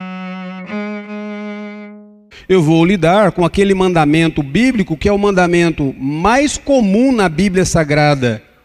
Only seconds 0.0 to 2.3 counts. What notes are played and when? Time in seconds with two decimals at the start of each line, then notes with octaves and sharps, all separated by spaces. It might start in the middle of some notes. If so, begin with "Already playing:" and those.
Already playing: F#3
0.66 G#3
1.07 G#3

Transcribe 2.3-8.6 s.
Eu vou lidar com aquele mandamento bíblico que é o mandamento mais comum na Bíblia Sagrada: